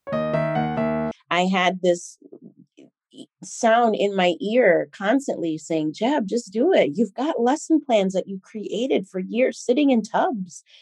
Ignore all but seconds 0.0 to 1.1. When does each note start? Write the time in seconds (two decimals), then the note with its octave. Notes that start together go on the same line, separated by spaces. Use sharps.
0.07 C#5
0.12 D#2 D#5
0.33 D#3 E5
0.55 D#2 F#5
0.77 D#2 E5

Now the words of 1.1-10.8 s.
I had this sound in my ear constantly saying, Jeb, just do it. You've got lesson plans that you created for years sitting in tubs,